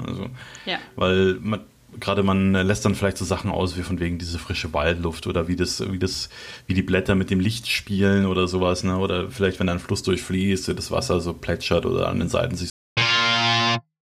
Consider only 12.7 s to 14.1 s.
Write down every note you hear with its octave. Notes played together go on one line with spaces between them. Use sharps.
A#2 F4